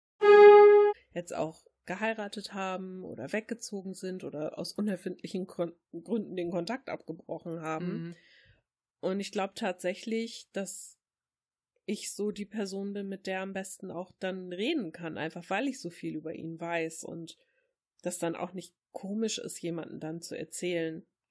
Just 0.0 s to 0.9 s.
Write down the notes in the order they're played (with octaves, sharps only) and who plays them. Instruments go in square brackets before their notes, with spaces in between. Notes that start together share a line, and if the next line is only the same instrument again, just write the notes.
[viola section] G#4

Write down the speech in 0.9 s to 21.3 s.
jetzt auch geheiratet haben oder weggezogen sind oder aus unerfindlichen Gründen den Kontakt abgebrochen haben. Mhm. Und ich glaube tatsächlich, dass ich so die Person bin, mit der am besten auch dann reden kann, einfach weil ich so viel über ihn weiß und das dann auch nicht komisch ist, jemanden dann zu erzählen,